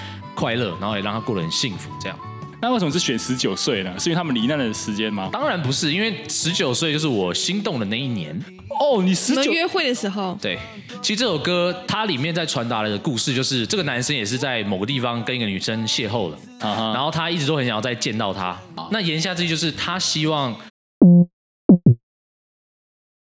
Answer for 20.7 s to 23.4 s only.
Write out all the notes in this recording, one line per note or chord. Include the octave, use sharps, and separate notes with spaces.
F3
F3
A#2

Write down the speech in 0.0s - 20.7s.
快乐，然后也让他过得很幸福。这样，那为什么是选十九岁呢？是因为他们罹难的时间吗？当然不是，因为十九岁就是我心动的那一年。哦，你十九约会的时候，对，其实这首歌它里面在传达的故事，就是这个男生也是在某个地方跟一个女生邂逅了，然后他一直都很想要再见到她。那言下之意就是他希望